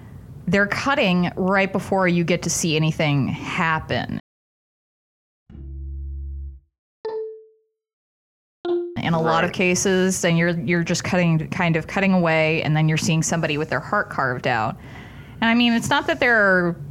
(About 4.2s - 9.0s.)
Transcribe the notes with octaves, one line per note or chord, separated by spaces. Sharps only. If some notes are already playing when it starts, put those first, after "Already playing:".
C#2 E4
A4
F4